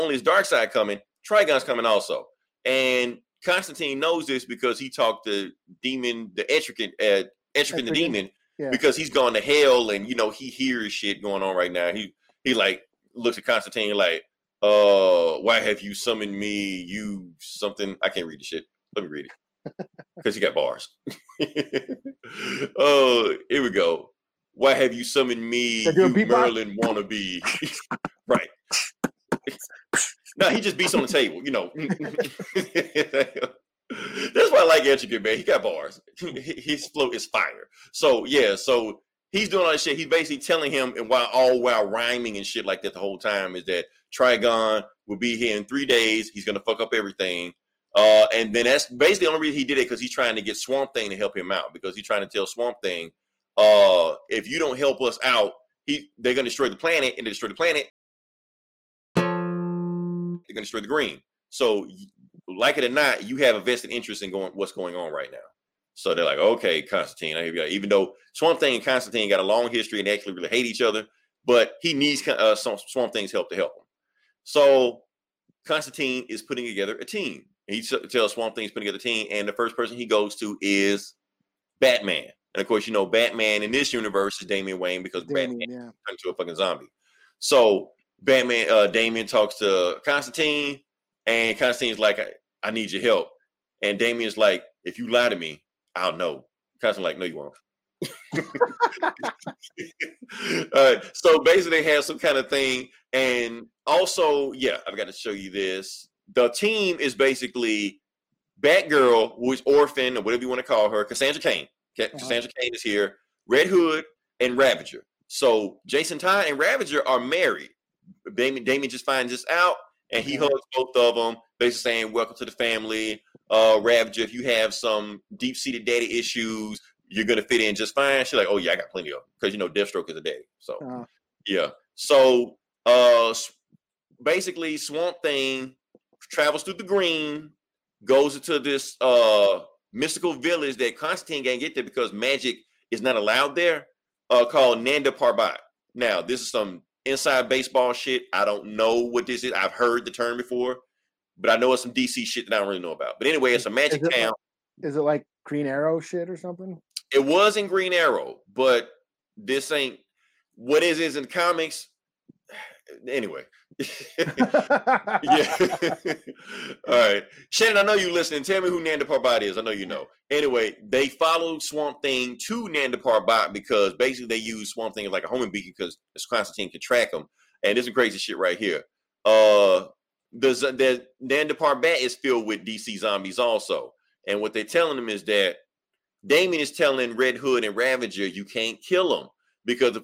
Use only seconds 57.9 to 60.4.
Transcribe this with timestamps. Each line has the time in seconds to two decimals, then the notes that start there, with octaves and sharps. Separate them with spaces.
59.17 F3 A4 C#5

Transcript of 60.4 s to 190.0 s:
they're gonna destroy the green. So, like it or not, you have a vested interest in going what's going on right now. So they're like, okay, Constantine, I hear you. Even though Swamp Thing and Constantine got a long history and they actually really hate each other, but he needs uh, some Swamp Thing's help to help him. So Constantine is putting together a team. He tells Swamp Thing's putting together a team, and the first person he goes to is Batman. And of course, you know, Batman in this universe is Damian Wayne because Damian, Batman yeah. turned into a fucking zombie. So Batman, uh, Damian talks to Constantine, and Constantine's like, I, I need your help. And Damian's like, if you lie to me, I'll know. Constantine's like, no, you won't. All right. So basically, they have some kind of thing. And also, yeah, I've got to show you this. The team is basically Batgirl, who is Orphan, or whatever you want to call her, Cassandra Cain. Ca- Uh-huh. Cassandra Cain is here, Red Hood, and Ravager. So Jason Todd and Ravager are married. Damian, Damian just finds this out, and he Okay. hugs both of them, basically saying, "Welcome to the family." Uh, Ravager, if you have some deep-seated daddy issues, you're gonna fit in just fine. She's like, "Oh yeah, I got plenty of because you know Deathstroke is a daddy." So Uh, yeah. So uh basically Swamp Thing travels through the green, goes into this uh mystical village that Constantine can't get there because magic is not allowed there, uh called Nanda Parbat. Now, this is some inside baseball shit. I don't know what this is. I've heard the term before, but I know it's some DC shit that I don't really know about. But anyway, it's a magic Is it town. is it like Green Arrow shit or something? It was in Green Arrow, but this ain't what is is in comics. Anyway. yeah. All right. Shannon, I know you're listening. Tell me who Nanda Parbat is. I know you know. Anyway, they followed Swamp Thing to Nanda Parbat because basically they use Swamp Thing as like a homing beacon because Constantine can track them. And this is crazy shit right here. Uh the, the Nanda Parbat is filled with DC zombies also. And what they're telling them is that Damian is telling Red Hood and Ravager, you can't kill them because if